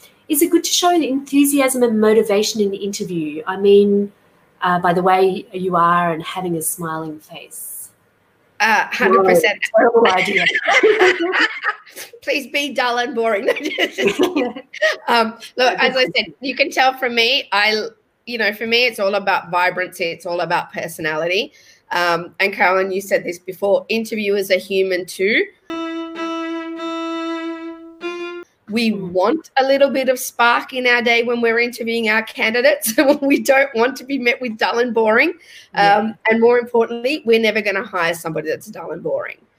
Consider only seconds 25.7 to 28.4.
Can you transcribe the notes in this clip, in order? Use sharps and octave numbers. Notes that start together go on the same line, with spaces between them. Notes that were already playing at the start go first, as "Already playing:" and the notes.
Already playing: E4
E4
E4
F4